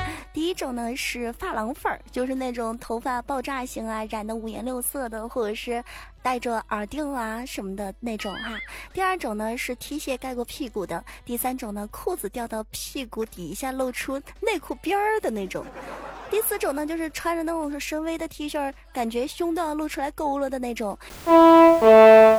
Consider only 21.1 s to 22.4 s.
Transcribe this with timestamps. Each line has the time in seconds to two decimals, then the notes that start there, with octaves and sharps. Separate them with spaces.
21.28 E4
21.82 A3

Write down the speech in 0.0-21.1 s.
第一种呢是发廊范儿，就是那种头发爆炸型啊，染的五颜六色的，或者是戴着耳钉啊什么的那种哈。第二种呢是 T 恤盖过屁股的，第三种呢裤子掉到屁股底下露出内裤边儿的那种。第四种呢，就是穿着那种深 V 的 T 恤，感觉胸都要露出来沟了的那种。